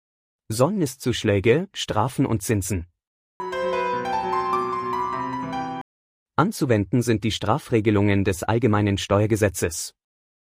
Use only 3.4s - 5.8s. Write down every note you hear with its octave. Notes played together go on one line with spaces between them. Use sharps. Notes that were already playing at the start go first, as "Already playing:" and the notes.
Already playing: F#3 B5
C5
F#3
B4
B2
G5
A5
F#3
C6
B2 D6
C6
B2
B5
C3 B5
B5
E3
G5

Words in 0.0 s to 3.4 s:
Säumniszuschläge, Strafen und Zinsen.